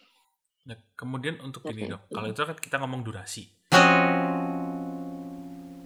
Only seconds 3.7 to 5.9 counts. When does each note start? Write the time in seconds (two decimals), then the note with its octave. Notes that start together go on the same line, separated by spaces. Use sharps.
3.72 F3 C4 C#4 F#4 C#5 D#5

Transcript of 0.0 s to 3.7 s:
Nah, kemudian untuk ini Seperti dok, kalau itu kan kita ngomong durasi.